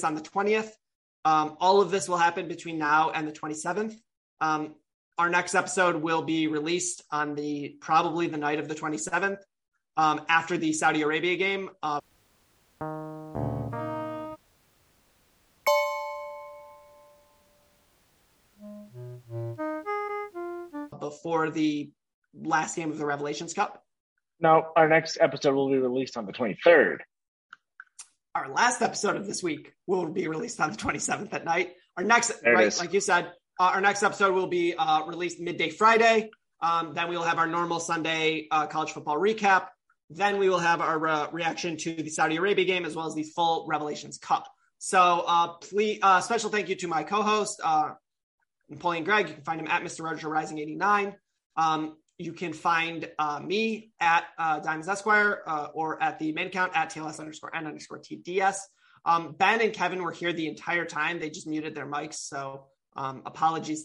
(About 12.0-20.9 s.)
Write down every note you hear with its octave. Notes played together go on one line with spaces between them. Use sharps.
D#3
D2 A#2 C#3
A#3 D#4
D5 A5 C6 C#7
G#3
B2
A#2
D#4
G#4
G#4
F4
D4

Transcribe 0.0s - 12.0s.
on the 20th. Um, all of this will happen between now and the 27th. Um, our next episode will be released on the probably the night of the 27th, um, after the Saudi Arabia game, uh,